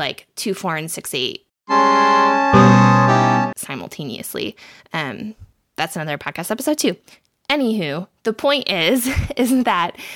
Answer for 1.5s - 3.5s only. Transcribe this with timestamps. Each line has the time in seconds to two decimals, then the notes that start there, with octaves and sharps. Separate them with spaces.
1.70 G3 G#3 C#4 A5 C6
2.53 B2 G3 B3 C5 C#5 D#6
3.07 D#4 E4 G4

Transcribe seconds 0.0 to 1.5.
like two, four, and six, eight